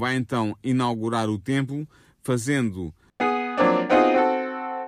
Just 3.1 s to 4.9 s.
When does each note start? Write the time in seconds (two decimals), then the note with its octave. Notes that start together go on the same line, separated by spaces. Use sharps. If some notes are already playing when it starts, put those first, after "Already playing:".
3.20 B3 G#4
3.57 F3 F#3 A#3 C4 D4
3.89 B3 C4 D#4 F4 F#4 G#4
4.14 C4 F#4 A4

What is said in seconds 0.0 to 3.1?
vai então inaugurar o templo, fazendo,